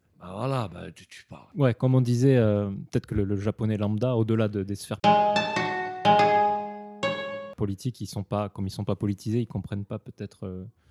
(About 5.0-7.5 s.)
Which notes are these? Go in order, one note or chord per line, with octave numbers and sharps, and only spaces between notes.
G#3
A5
F#4
G#3
G#4
C#5